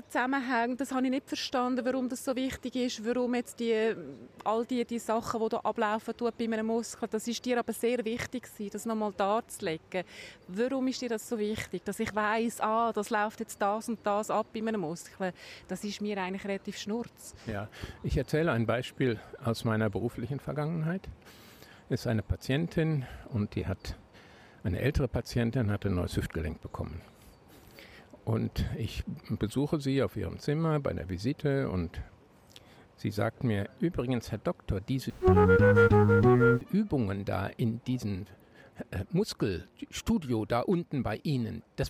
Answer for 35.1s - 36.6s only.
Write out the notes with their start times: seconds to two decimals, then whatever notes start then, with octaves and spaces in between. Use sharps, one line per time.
35.22 F#4
35.27 F#2
35.35 G#4
35.47 A#4
35.59 G#2 B4
35.75 A#4
35.91 G#2 G#4
36.08 A#4
36.23 B2 F#4
36.39 A#4